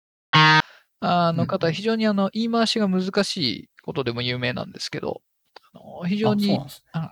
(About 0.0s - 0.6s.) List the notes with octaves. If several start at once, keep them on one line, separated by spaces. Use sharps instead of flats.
D#3